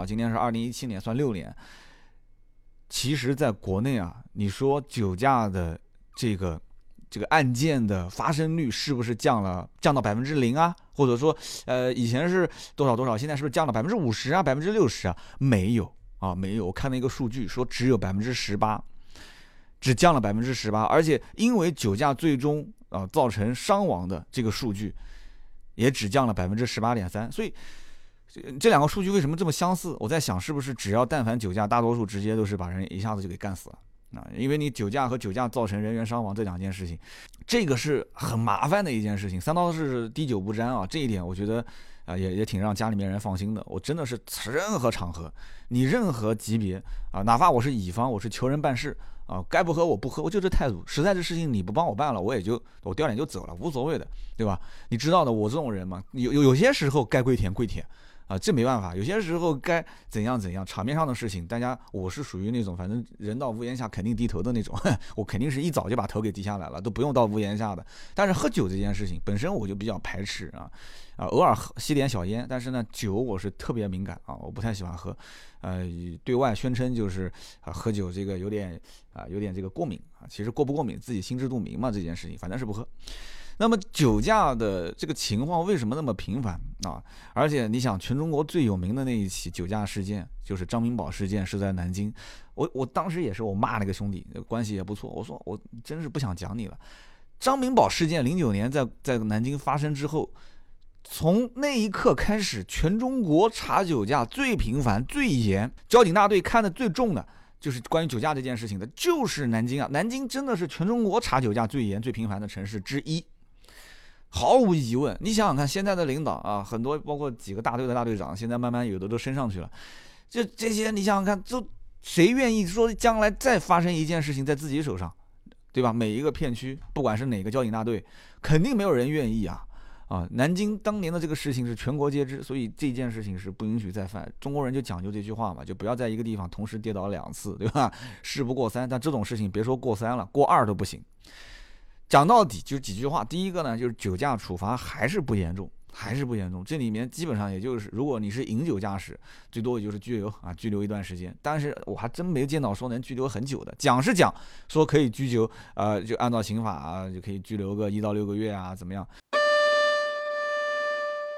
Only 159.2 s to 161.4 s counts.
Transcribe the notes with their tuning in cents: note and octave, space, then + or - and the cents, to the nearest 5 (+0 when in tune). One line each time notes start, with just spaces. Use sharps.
D5 +15
D5 +10